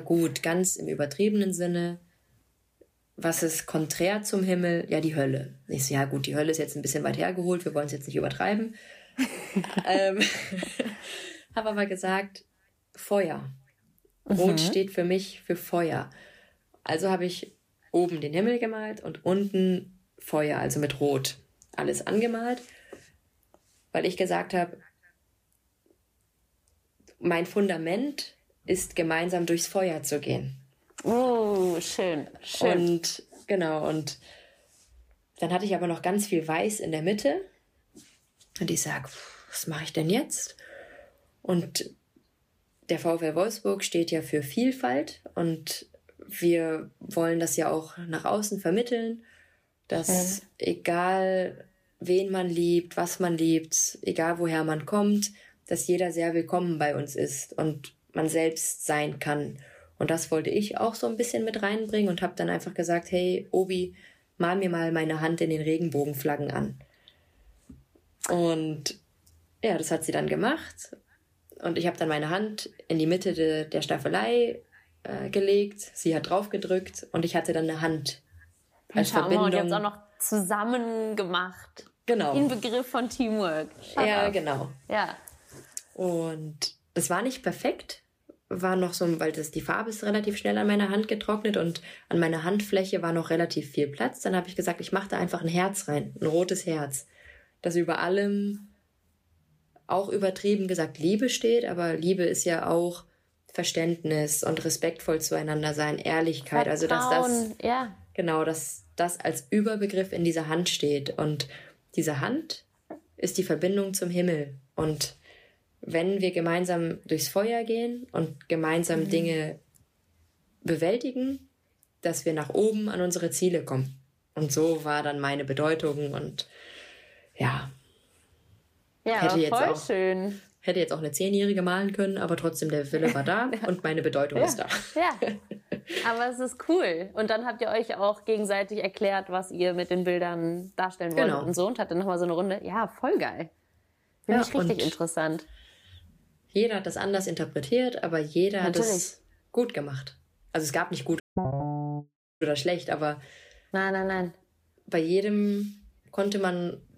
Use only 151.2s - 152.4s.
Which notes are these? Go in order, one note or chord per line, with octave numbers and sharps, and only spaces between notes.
F#3
C3
C#3
D3